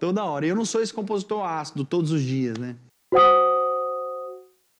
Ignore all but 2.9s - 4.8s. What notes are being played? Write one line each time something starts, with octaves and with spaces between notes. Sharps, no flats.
F#4 C5 F#5 D#6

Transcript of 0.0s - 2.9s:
Toda hora. E eu não sou esse compositor ácido todos os dias, né?